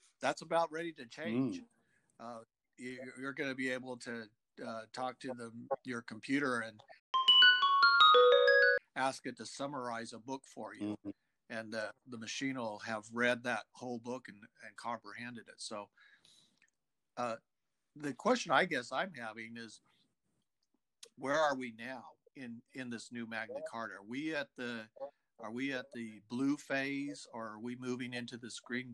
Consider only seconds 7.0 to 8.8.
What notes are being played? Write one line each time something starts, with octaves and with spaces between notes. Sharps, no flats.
C6
F#7
F#6
C#6
F6
D#6
B4
C#5
G#6
F#6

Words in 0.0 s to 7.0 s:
that's about ready to change. Mm uh, you're going to be able to uh, talk to the, your computer and